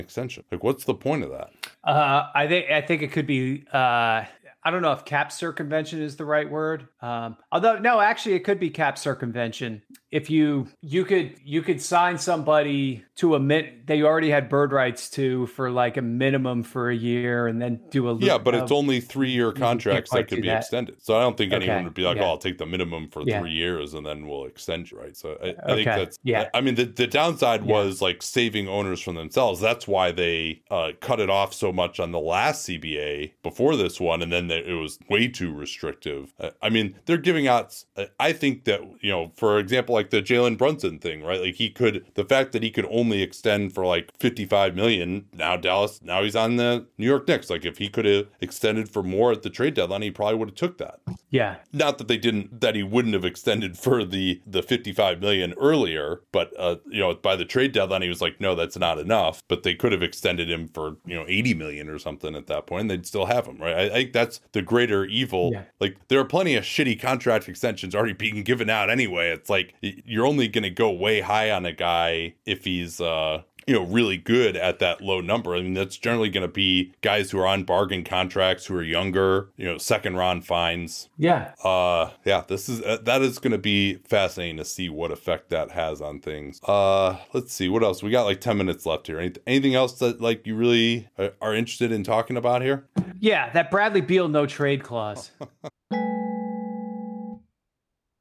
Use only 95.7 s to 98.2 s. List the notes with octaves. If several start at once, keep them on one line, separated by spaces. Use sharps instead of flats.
G3 A3 B4 G5 G#5 B6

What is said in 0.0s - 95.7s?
extension? Like what's the point of that? Uh, I think I think it could be uh, I don't know if cap circumvention is the right word. Um, although no, actually, it could be cap circumvention if you you could you could sign somebody to a min they already had bird rights to for like a minimum for a year and then do a yeah but it's only three year contracts that could be that. extended so i don't think okay. anyone would be like yeah. oh i'll take the minimum for yeah. three years and then we'll extend you right so i, I okay. think that's yeah i mean the, the downside yeah. was like saving owners from themselves that's why they uh, cut it off so much on the last cba before this one and then it was way too restrictive uh, i mean they're giving out i think that you know for example like the Jalen Brunson thing, right? Like he could, the fact that he could only extend for like 55 million. Now Dallas, now he's on the New York Knicks. Like if he could have extended for more at the trade deadline, he probably would have took that. Yeah. Not that they didn't, that he wouldn't have extended for the the 55 million earlier, but uh, you know, by the trade deadline, he was like, no, that's not enough. But they could have extended him for you know 80 million or something at that point. And they'd still have him, right? I, I think that's the greater evil. Yeah. Like there are plenty of shitty contract extensions already being given out anyway. It's like you're only going to go way high on a guy if he's uh you know really good at that low number. I mean that's generally going to be guys who are on bargain contracts who are younger, you know, second round fines. Yeah. Uh yeah, this is uh, that is going to be fascinating to see what effect that has on things. Uh let's see what else. We got like 10 minutes left here. Anyth- anything else that like you really are interested in talking about here? Yeah, that Bradley Beal no trade clause.